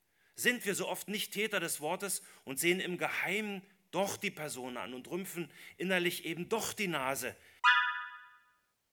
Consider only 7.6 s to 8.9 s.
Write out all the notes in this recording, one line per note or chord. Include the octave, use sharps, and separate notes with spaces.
B5 D#6 F6 F#6 G#6 A6